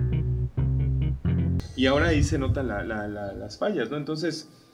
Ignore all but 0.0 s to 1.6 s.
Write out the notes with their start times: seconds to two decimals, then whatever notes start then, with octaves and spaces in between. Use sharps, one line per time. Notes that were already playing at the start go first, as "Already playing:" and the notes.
Already playing: C2 B2
0.12 D#3
0.57 C2 C3 D#3
0.79 D3
1.01 D#3
1.25 F2 C3 D#3
1.38 E3